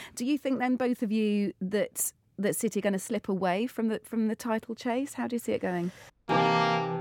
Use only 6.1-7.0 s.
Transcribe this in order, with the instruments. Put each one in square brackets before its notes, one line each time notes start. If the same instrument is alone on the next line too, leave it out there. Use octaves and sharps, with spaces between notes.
[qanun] C3 [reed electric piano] E3 D#4 B4 [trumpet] A#3 [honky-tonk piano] G#5 A5 D6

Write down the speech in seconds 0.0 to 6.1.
Do you think then both of you that that City are going to slip away from the from the title chase? How do you see it going?